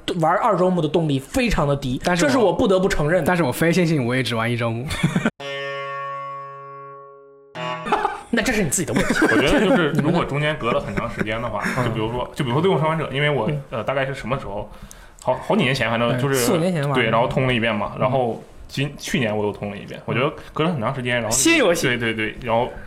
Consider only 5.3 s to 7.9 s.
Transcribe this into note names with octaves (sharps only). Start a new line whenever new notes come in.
C#3
B2 E3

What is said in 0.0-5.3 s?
玩二周目的动力非常的低，但是我这是我不得不承认的。但是我非线性我也只玩一周目。